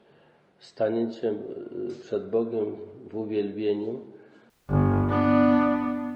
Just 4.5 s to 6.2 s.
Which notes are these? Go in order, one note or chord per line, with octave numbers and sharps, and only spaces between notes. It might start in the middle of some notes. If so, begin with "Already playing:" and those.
G1
B3 D4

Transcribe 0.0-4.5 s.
stanięciem e, przed Bogiem w uwielbieniu.